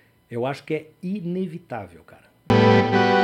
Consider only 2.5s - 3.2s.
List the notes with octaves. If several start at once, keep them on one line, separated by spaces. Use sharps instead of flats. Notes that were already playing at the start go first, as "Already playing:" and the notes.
Already playing: A2 G3 B3
G3 B3 F#4